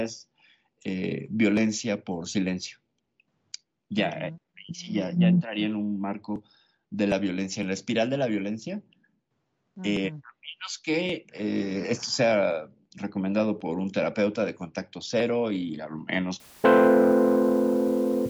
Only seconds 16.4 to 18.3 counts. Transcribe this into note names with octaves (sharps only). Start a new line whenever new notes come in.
A3 C4 F4 A4 B4 C5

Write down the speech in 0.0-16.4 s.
es eh, violencia por silencio. Ya, ya, ya entraría en un marco de la violencia, en la espiral de la violencia. Eh, menos que eh, esto sea recomendado por un terapeuta de contacto cero y a menos